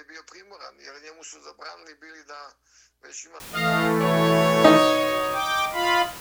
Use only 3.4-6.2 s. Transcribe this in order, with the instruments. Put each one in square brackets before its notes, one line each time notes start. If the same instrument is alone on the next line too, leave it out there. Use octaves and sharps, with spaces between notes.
[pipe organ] E3 A3 [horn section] D#5 F5
[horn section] B2 C#5
[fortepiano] D#4
[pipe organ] G5 D6
F4 F5 B5